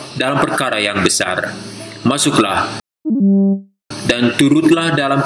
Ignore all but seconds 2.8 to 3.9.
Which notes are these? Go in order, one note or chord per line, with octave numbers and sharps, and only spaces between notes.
D#4
A3
C#4
G3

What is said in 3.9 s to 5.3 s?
dan turutlah dalam